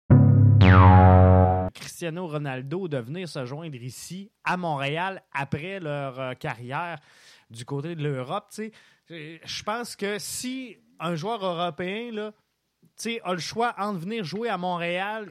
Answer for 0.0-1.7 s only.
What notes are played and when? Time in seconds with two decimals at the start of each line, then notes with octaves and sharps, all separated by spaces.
0.10 G#2 C#3 B3
0.61 F#2